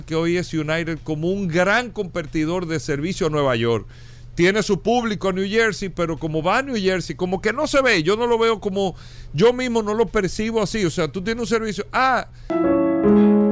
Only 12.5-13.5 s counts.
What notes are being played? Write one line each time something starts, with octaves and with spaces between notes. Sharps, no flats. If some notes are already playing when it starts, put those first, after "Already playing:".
Already playing: F3 E4 E5
C#4
G#3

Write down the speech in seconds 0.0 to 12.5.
que hoy es United, como un gran competidor de servicio a Nueva York. Tiene su público a New Jersey, pero como va a New Jersey, como que no se ve. Yo no lo veo como, yo mismo no lo percibo así. O sea, tú tienes un servicio, ah,